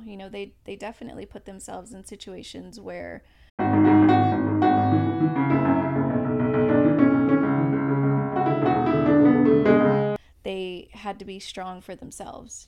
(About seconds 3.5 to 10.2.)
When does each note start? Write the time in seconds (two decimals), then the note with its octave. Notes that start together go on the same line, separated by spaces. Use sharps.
3.59 G#1 F#4
3.73 G#2
3.85 G#2 F#4
4.02 G#1
4.09 F#4
4.18 E3
4.31 G#1
4.47 G#2
4.62 G#1 F#4
4.77 G#1
4.92 E3
5.06 E3
5.20 E3
5.36 C#3
5.50 F#1 E4
5.65 F#2
5.80 C#3
5.95 F#1
6.10 B1
6.25 B1
6.39 B1
6.54 B1
6.69 B1 D4
6.84 E3
6.98 B1 C#4
7.14 B1
7.28 E3 C#4
7.43 C#2
7.58 E3
7.72 C#2
7.88 C#3
8.03 C#2
8.17 C#2
8.32 C#2 F#4
8.46 D3 E4
8.62 E1 F#4
8.76 E1
8.86 E4
8.92 D3
9.06 D3 D4
9.20 E1
9.25 B3
9.35 E1
9.45 D3 A3
9.65 B2 G#3
9.80 C#2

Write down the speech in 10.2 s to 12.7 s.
they had to be strong for themselves.